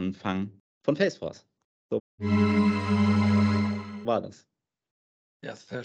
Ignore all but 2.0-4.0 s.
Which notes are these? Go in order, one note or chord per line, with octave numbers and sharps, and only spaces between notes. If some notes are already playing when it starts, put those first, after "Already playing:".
G2 G#3 B5 C6 E6 C7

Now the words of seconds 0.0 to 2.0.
Anfang von Faceforce. So